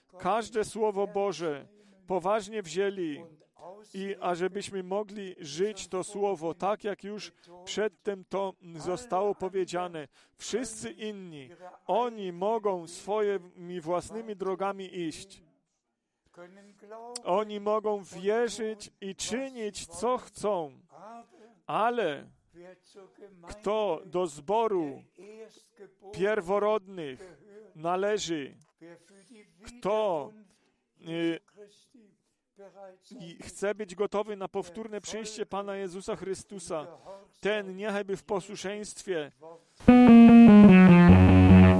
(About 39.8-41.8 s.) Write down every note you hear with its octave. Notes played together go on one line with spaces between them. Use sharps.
B3
A#3
A#3
G#3
G#3
F#3
F3
F#2
F#2
F#2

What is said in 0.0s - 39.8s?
każde Słowo Boże poważnie wzięli i ażebyśmy mogli żyć to słowo tak, jak już przedtem to zostało powiedziane. Wszyscy inni, oni mogą swoimi własnymi drogami iść. Oni mogą wierzyć i czynić, co chcą, ale kto do zboru pierworodnych należy. Kto y, i chce być gotowy na powtórne przyjście Pana Jezusa Chrystusa, ten niechaj w posłuszeństwie